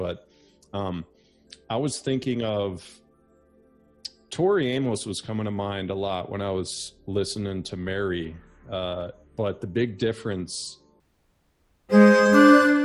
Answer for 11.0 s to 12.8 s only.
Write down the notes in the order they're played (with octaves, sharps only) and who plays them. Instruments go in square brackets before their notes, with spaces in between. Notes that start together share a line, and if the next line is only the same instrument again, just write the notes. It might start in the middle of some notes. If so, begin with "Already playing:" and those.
[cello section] G#3 [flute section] G#4 [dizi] C5
[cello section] D4 [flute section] D6 F#6